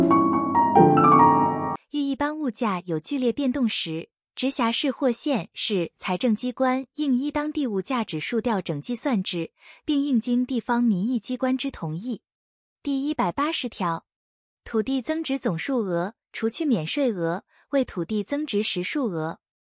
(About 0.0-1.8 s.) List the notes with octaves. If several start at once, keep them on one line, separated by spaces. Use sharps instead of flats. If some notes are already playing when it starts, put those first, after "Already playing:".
Already playing: F3 C#4 E4
C#6
C#6
A#5
D3 F3 A3 G5
E6
D6
C#6
A#5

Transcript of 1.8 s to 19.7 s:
遇一般物价有剧烈变动时，直辖市或县市财政机关应依当地物价指数调整计算之，并应经地方民意机关之同意。第一百八十条，土地增值总数额除去免税额为土地增值时数额。